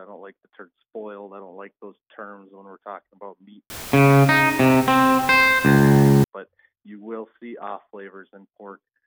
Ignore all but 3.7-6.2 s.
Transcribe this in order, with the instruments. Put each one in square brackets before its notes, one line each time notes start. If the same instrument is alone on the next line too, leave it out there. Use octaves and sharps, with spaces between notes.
[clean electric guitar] C#3
D#4
C3
C4
C5
C#2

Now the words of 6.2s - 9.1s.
But you will see off flavors in pork